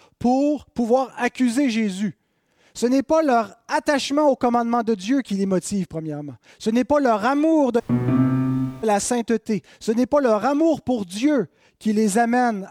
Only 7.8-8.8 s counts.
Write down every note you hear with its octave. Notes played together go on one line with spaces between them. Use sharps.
B2
C3